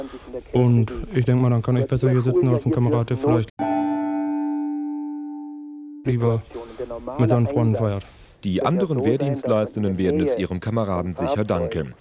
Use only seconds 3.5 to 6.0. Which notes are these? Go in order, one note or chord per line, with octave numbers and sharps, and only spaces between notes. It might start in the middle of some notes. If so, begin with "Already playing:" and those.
D4 E5 G5 A5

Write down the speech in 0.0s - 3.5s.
und ich denke mal, dann kann ich besser hier sitzen als ein Kamerad, der vielleicht